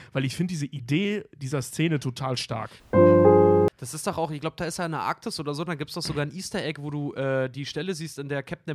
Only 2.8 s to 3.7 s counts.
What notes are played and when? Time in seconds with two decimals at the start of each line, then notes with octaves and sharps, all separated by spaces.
2.93 G2 F3 C5
3.25 G#4